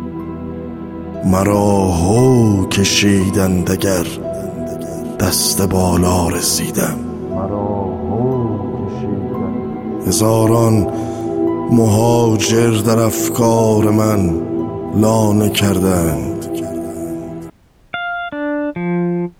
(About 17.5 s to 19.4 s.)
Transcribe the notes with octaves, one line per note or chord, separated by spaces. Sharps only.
F5
D4
F3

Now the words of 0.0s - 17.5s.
مرا هو کشیدند اگر دست بالا رسیدم. هزاران مهاجر در افکار من لانه کردند.